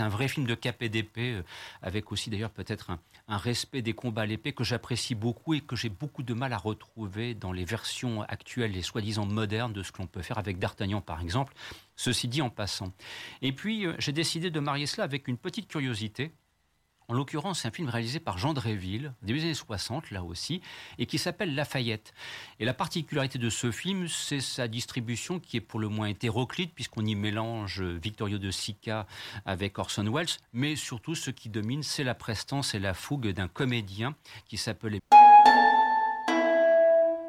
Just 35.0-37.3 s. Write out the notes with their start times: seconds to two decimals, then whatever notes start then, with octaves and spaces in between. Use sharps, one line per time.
35.12 G#5
35.45 A5
36.28 E4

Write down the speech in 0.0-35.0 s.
un vrai film de KPDP avec aussi d'ailleurs peut-être un, un respect des combats à l'épée que j'apprécie beaucoup et que j'ai beaucoup de mal à retrouver dans les versions actuelles et soi-disant modernes de ce que l'on peut faire avec D'Artagnan par exemple Ceci dit en passant. Et puis, euh, j'ai décidé de marier cela avec une petite curiosité. En l'occurrence, c'est un film réalisé par Jean Dréville, début des années 60, là aussi, et qui s'appelle Lafayette. Et la particularité de ce film, c'est sa distribution qui est pour le moins hétéroclite, puisqu'on y mélange Victorio de Sica avec Orson Welles, mais surtout ce qui domine, c'est la prestance et la fougue d'un comédien qui s'appelait